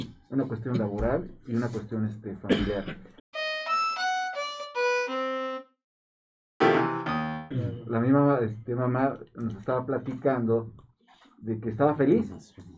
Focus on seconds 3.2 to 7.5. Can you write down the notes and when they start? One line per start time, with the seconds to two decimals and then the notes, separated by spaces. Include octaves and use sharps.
3.35 D#5
3.68 E6
3.98 F#5
4.35 D5
4.76 B4
5.09 C4
6.60 B2 D#3 F3 A3 E4 G4
6.74 C3 E3
7.06 D#2 D#6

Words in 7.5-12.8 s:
La misma este, mamá nos estaba platicando de que estaba feliz,